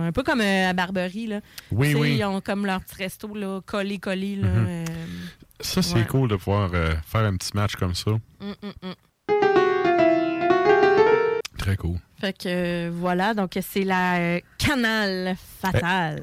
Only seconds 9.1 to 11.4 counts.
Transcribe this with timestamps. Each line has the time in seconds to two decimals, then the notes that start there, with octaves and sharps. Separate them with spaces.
9.29 G#4
9.42 G4
9.56 F#4
9.85 F4
9.99 E4
10.41 F4
10.50 F#4
10.65 G#4
10.69 G4
10.83 G4
10.97 A4
11.06 A#4
11.12 A4